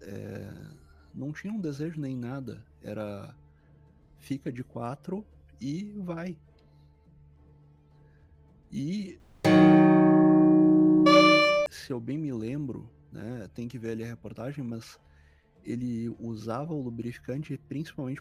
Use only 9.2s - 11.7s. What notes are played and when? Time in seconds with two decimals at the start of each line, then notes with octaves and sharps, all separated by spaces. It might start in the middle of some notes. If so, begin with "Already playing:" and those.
9.44 D#3 F#3
11.06 D5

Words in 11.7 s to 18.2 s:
se eu bem me lembro, né, tem que ver ali a reportagem, mas ele usava o lubrificante principalmente